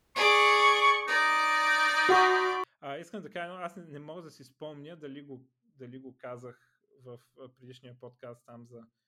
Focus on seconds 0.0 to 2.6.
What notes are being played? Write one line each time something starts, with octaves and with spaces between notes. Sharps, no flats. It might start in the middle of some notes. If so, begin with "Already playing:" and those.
G#4 D5 C#6
D#4 D5
F#4 F#5 C#6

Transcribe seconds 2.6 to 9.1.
А, искам да кажа, аз не, не мога да си спомня дали го, дали го казах в предишния подкаст там за